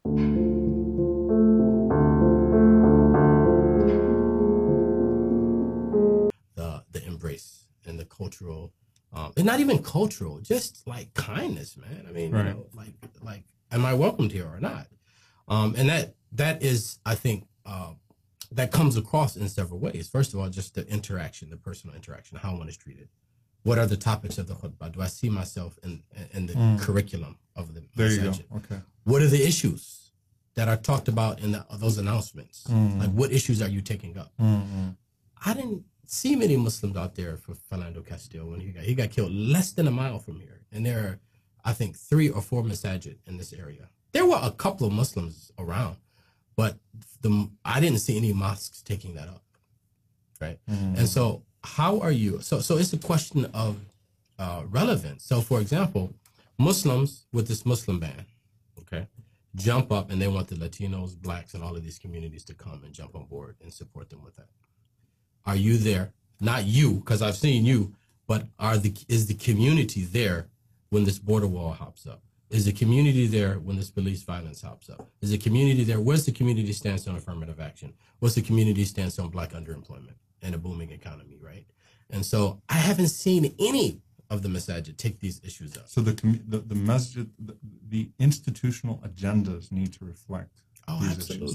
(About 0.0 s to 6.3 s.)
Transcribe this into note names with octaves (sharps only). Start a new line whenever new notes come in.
D2
F3
F3
F3
A3
C3
D2
F3
A3
D2
D2
F3
G#3
A#2
G#3
F3
A#2
A#2
A#2
G#3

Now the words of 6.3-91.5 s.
the the embrace and the cultural, um, and not even cultural, just like kindness, man. I mean, Right. you know, like like, am I welcomed here or not? Um, and that that is, I think, uh, that comes across in several ways. First of all, just the interaction, the personal interaction, how one is treated. What are the topics of the khutbah? Do I see myself in in the curriculum of the Mm. There you go. masajid? Okay. What are the issues that are talked about in the, those announcements? Like, what issues are you taking up? I didn't see many Muslims out there for Philando Castile when he got he got killed less than a mile from here, and there are, I think, three or four masajid in this area. There were a couple of Muslims around, but the I didn't see any mosques taking that up, right? And so, how are you? So, so it's a question of uh, relevance. So, for example, Muslims with this Muslim ban, okay, jump up and they want the Latinos, blacks, and all of these communities to come and jump on board and support them with that. Are you there? Not you, because I've seen you, but are the is the community there when this border wall hops up? Is the community there when this police violence hops up? Is the community there? Where's the community stance on affirmative action? What's the community stance on black underemployment and a booming economy, right? And so I haven't seen any of the masajid take these issues up. So the the, the masjid, the, the institutional agendas need to reflect Oh, these absolutely.